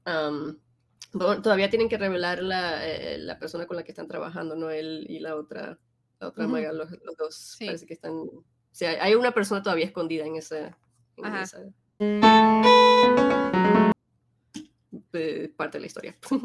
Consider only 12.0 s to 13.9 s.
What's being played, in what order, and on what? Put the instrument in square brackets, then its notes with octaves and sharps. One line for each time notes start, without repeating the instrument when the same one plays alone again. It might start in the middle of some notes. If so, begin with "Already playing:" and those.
Already playing: [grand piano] G#3
[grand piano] A3 [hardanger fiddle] A4
[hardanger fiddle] B4
[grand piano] B3
C#4
C#4
F#3
G#3
A3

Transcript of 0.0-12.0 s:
todavía tienen que revelar la, eh, la, persona con la que están trabajando, ¿no? Él y la otra, la otra maga, los, dos. Parece que están... O sea, hay una persona todavía escondida en